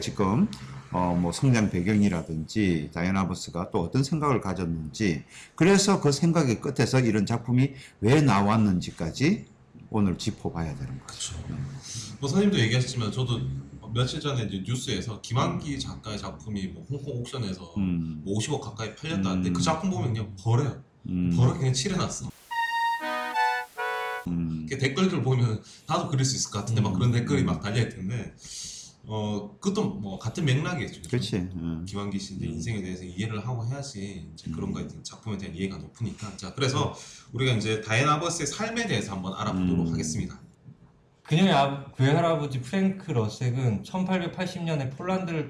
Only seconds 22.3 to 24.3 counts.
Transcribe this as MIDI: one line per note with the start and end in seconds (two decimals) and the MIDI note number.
22.52 22.95 82
23.01 23.29 59
23.01 23.29 63
23.34 23.60 71
23.34 23.60 78
23.34 23.60 81
23.78 24.20 69
23.78 24.20 71
23.78 24.20 73
23.78 24.20 78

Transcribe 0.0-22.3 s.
지금 어뭐 성장 배경이라든지 다이아나 버스가 또 어떤 생각을 가졌는지 그래서 그 생각의 끝에서 이런 작품이 왜 나왔는지까지 오늘 짚어봐야 되는 거죠. 그렇죠. 뭐 선생님도 얘기하셨지만 저도 며칠 전에 이제 뉴스에서 김한기 작가의 작품이 뭐 홍콩 옥션에서 음. 뭐 50억 가까이 팔렸다는데 음. 그 작품 보면 그냥 버려요. 음. 버려 그냥 칠해놨어.